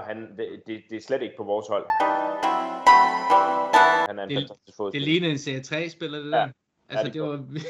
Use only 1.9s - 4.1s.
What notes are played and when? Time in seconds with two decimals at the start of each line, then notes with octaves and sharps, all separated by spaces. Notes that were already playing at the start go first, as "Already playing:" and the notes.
Already playing: A5
2.00 E3 G3 D#4
2.43 F#3 C4 E4
2.87 F#3 A3 C4 B5
3.30 E3 G3 C4
3.73 E3 B3 E4 A5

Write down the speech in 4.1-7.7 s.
Han er en det, fantastisk fodspiller. Det ligner en serie 3-spiller, det der. Ja. Altså, ja, det, det, var,